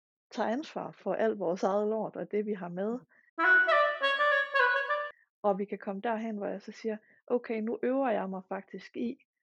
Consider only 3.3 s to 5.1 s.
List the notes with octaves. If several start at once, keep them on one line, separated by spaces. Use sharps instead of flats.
E4
F#4
E5
D5
C#5
D5
C#5
C#5
B4
C#5
D5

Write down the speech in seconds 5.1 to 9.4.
og vi kan komme derhen, hvor jeg så siger, okay, nu øver jeg mig faktisk i,